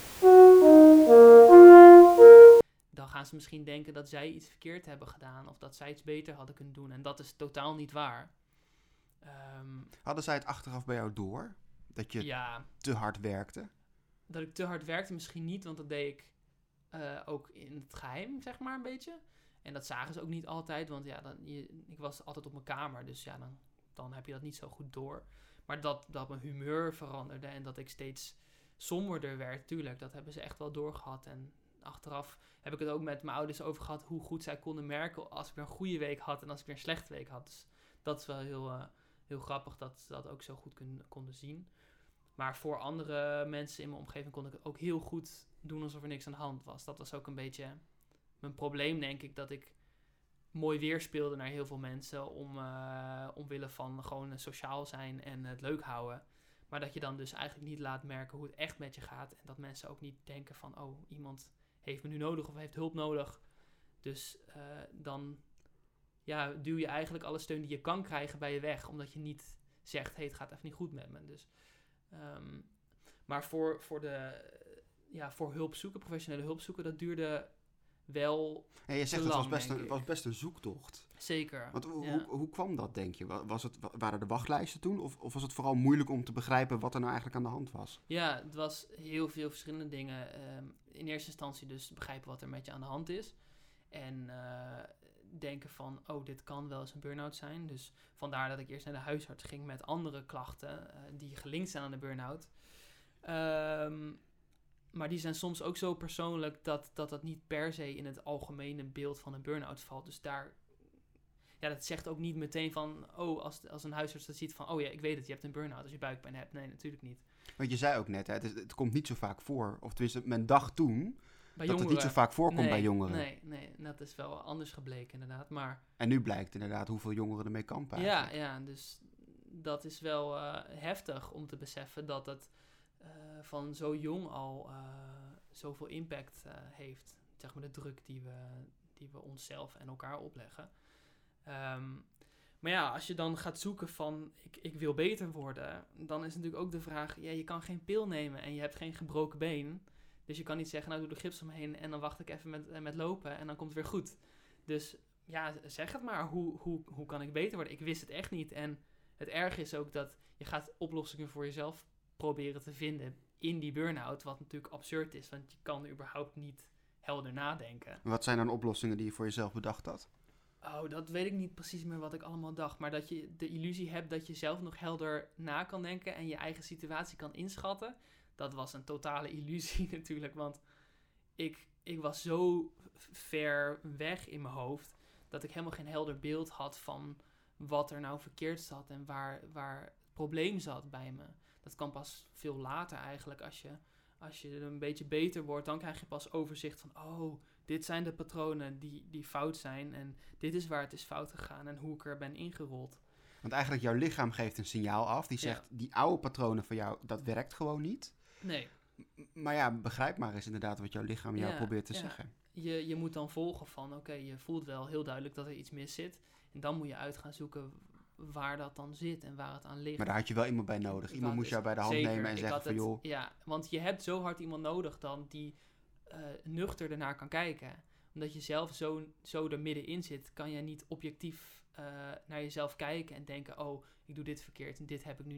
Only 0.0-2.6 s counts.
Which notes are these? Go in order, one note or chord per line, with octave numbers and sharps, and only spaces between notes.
F#4
D#4
A#3
F4
A#4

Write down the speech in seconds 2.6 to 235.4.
dan gaan ze misschien denken dat zij iets verkeerd hebben gedaan of dat zij iets beter hadden kunnen doen. En dat is totaal niet waar. Ehm, Hadden zij het achteraf bij jou door? Dat je ja, te hard werkte? dat ik te hard werkte, misschien niet, want dat deed ik eh, ook in het geheim, zeg maar, een beetje. En dat zagen ze ook niet altijd, want ja, dan, je, ik was altijd op mijn kamer, dus ja, dan, dan heb je dat niet zo goed door. Maar dat, dat mijn humeur veranderde en dat ik steeds somberder werd, tuurlijk, dat hebben ze echt wel doorgehad. En achteraf heb ik het ook met mijn ouders over gehad, hoe goed zij konden merken als ik weer een goede week had en als ik weer een slechte week had. Dus dat is wel heel, eh, heel grappig dat ze dat ook zo goed konden zien. Maar voor andere mensen in mijn omgeving kon ik het ook heel goed doen alsof er niks aan de hand was. Dat was ook een beetje mijn probleem, denk ik. Dat ik mooi weerspeelde naar heel veel mensen. Om, eh, omwille van gewoon sociaal zijn en het leuk houden. Maar dat je dan dus eigenlijk niet laat merken hoe het echt met je gaat. En dat mensen ook niet denken van, oh, iemand heeft me nu nodig of heeft hulp nodig. Dus eh, dan ja, duw je eigenlijk alle steun die je kan krijgen bij je weg. Omdat je niet zegt, hey, het gaat even niet goed met me. Dus Ehm, maar voor, voor, de, ja, voor hulp zoeken, professionele hulp zoeken, dat duurde wel Ja, je zegt Te het was best, een, was best een zoektocht. zeker. Want hoe, ja. hoe, hoe kwam dat, denk je? Wa- Was het, wa- waren er wachtlijsten toen? Of, of was het vooral moeilijk om te begrijpen wat er nou eigenlijk aan de hand was? Ja, het was heel veel verschillende dingen. Ehm, in eerste instantie dus begrijpen wat er met je aan de hand is. En eh, denken van, oh, dit kan wel eens een burn-out zijn. Dus vandaar dat ik eerst naar de huisarts ging met andere klachten eh, die gelinkt zijn aan de burn-out. Ehm, maar die zijn soms ook zo persoonlijk dat, dat dat niet per se in het algemene beeld van een burn-out valt. Dus daar, ja, dat zegt ook niet meteen van, oh, als, als een huisarts dat ziet van, oh ja, ik weet het, je hebt een burn-out als je buikpijn hebt. Nee, natuurlijk niet. Want je zei ook net, hè, het, is- het komt niet zo vaak voor. Of tenminste, men dacht toen Bij dat het niet zo vaak voorkomt nee, bij jongeren. Nee, nee, dat is wel anders gebleken inderdaad. Maar En nu blijkt inderdaad hoeveel jongeren ermee kampen ja, eigenlijk. ja, dus dat is wel eh, heftig om te beseffen dat het van zo jong al eh, zoveel impact eh, heeft. Zeg maar de druk die we, die we onszelf en elkaar opleggen. Ehm, maar ja, als je dan gaat zoeken van ik, ik wil beter worden, dan is natuurlijk ook de vraag, ja, je kan geen pil nemen en je hebt geen gebroken been. Dus je kan niet zeggen, nou doe de gips omheen en dan wacht ik even met, eh, met lopen en dan komt het weer goed. Dus ja, zeg het maar, hoe, hoe, hoe kan ik beter worden? Ik wist het echt niet. En het erg is ook dat je gaat oplossingen voor jezelf proberen te vinden in die burn-out, wat natuurlijk absurd is, want je kan überhaupt niet helder nadenken. Wat zijn dan oplossingen die je voor jezelf bedacht had? Oh, dat weet ik niet precies meer wat ik allemaal dacht. Maar dat je de illusie hebt dat je zelf nog helder na kan denken en je eigen situatie kan inschatten. Dat was een totale illusie natuurlijk. Want ik, ik was zo ver weg in mijn hoofd dat ik helemaal geen helder beeld had van wat er nou verkeerd zat en waar, waar het probleem zat bij me. Dat kan pas veel later eigenlijk. Als je, als je een beetje beter wordt, dan krijg je pas overzicht van... oh, dit zijn de patronen die, die fout zijn... en dit is waar het is fout gegaan en hoe ik er ben ingerold. Want eigenlijk jouw lichaam geeft een signaal af. Die zegt, die oude patronen van jou, dat werkt gewoon niet. Nee. Maar ja, begrijp maar eens inderdaad wat jouw lichaam jou probeert te zeggen. Je, je moet dan volgen van, oké, je voelt wel heel duidelijk dat er iets mis zit. En dan moet je uit gaan zoeken waar dat dan zit en waar het aan ligt. Maar daar had je wel iemand bij nodig. Iemand moest jou bij de hand nemen en zeggen van, joh... Ja, want je hebt zo hard iemand nodig dan die uh, nuchter ernaar kan kijken. Omdat je zelf zo, zo er middenin zit, kan je niet objectief uh, naar jezelf kijken en denken, oh, ik doe dit verkeerd en dit heb ik nu